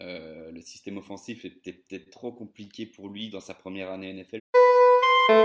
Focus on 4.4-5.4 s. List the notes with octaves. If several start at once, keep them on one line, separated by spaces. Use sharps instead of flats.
B4
C6
A3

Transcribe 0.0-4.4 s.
Euh, le système offensif était peut-être trop compliqué pour lui dans sa première année NFL,